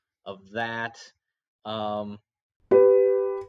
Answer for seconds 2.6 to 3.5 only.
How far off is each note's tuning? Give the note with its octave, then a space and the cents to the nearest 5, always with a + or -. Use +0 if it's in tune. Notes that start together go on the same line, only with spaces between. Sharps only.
G4 +0 B4 +15